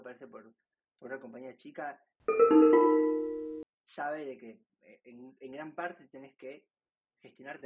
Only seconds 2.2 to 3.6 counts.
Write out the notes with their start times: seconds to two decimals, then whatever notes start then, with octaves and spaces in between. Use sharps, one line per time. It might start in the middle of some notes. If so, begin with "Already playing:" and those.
2.28 A4
2.40 A#4
2.51 D#4
2.62 A#4
2.73 F4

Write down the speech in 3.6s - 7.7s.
sabe de que eh, en, en gran parte tenés que gestionarte